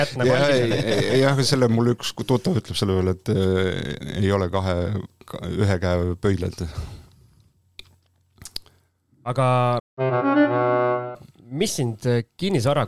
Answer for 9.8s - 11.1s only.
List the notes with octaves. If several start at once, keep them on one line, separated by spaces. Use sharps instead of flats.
C3
B2
C#4
D4
B2